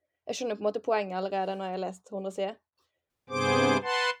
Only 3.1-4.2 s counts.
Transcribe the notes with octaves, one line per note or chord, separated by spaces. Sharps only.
G2 C3 B3 G#4 C5 D6
B4 F#5 A5 C6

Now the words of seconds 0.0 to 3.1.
Jeg skjønner på en måte poenget allerede når jeg har lest 100 sider.